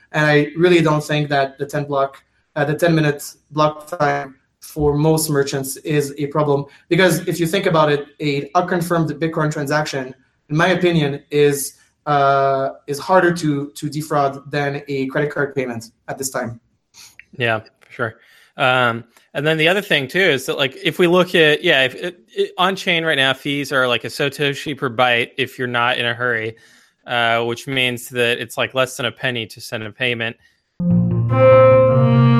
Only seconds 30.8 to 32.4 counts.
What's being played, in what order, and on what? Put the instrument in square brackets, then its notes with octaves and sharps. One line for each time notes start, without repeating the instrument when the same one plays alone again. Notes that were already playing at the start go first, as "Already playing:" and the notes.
Already playing: [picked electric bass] F3
A#2
A#2
[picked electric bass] A#2 [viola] C4
[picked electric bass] A#2
A#2
[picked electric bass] C3 [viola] A#3
[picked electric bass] C3